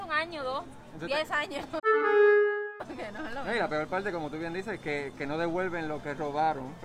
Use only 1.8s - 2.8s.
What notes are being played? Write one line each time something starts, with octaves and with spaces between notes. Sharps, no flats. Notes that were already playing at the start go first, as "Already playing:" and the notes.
A4
D4
G#4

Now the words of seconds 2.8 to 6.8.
que no es lo No, y la peor parte, como tú bien dices, es que, que no devuelven lo que robaron.